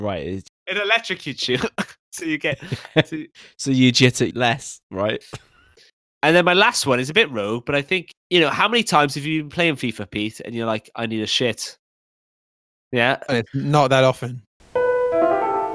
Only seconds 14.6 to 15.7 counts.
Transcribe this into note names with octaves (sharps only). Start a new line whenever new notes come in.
B4
E4
F4
G4
A4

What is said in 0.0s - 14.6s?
right it, it electrocutes you, so you get. so- so you jitter less right? And then my last one is a bit rogue, but I think you know how many times have you been playing FIFA, Pete, and you're like, I need a shit. Yeah, And it's not that often.